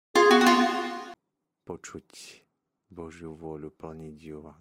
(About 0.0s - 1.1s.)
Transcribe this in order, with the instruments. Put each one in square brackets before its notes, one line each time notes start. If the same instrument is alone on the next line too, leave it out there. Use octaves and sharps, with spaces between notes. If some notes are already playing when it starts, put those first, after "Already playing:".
[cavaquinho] F4 [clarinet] G#4
[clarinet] B3 [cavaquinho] F#4
[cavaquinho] F#4
[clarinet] B3 [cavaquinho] F4
[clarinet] B3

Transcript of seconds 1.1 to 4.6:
počuť Božiu vôľu, plniť ju?